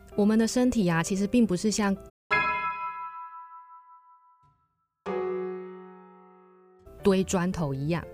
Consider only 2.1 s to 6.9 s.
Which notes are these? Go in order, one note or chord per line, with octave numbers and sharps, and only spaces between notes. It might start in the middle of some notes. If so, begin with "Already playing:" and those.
B5 E6 G#6 C7 D#7
F#3 F#4 G#4 B4 D6